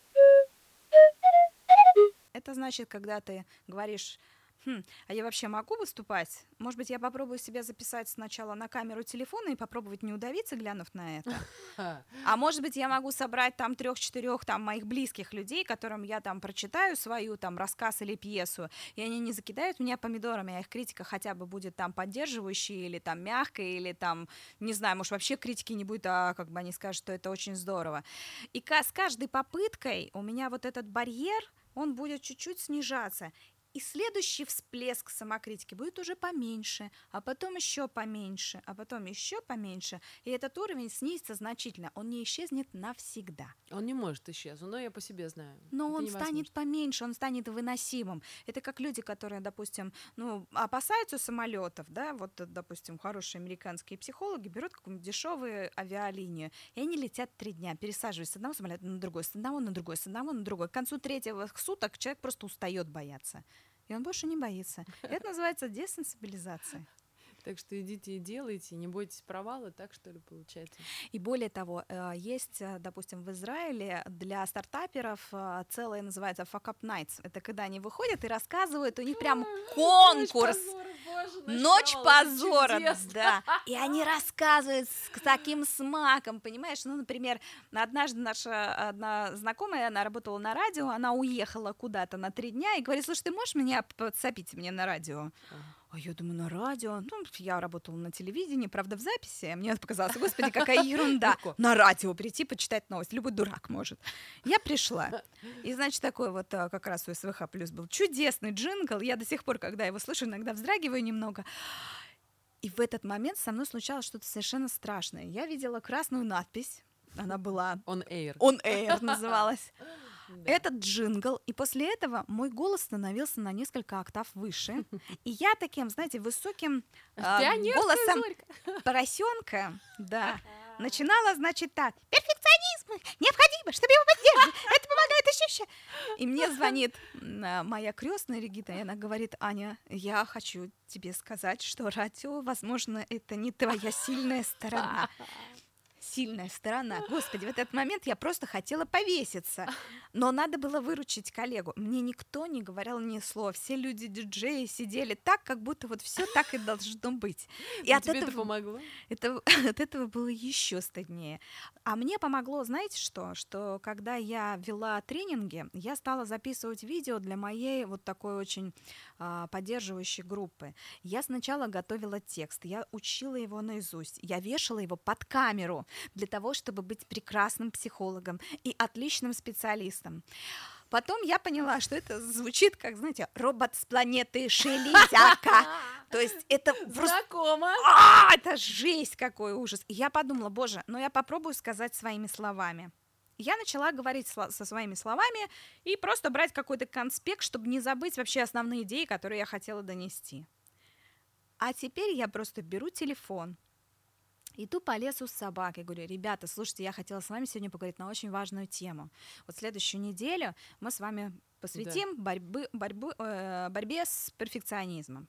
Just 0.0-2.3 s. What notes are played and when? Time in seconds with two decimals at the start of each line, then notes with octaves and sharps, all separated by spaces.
0.16 C#5
0.93 D#5
1.23 F#5
1.32 F5
1.69 F#5
1.76 G#5
1.85 F#5
1.96 G#4